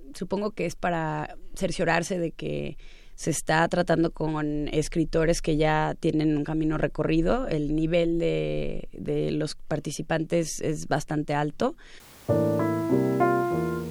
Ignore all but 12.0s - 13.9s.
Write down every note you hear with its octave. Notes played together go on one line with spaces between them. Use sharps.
A2 E3 A#3 D4
E4
C3 G3 A#3
F4
E2 E3 A#3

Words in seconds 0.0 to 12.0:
supongo que es para cerciorarse de que se está tratando con escritores que ya tienen un camino recorrido. El nivel de, de los participantes es bastante alto.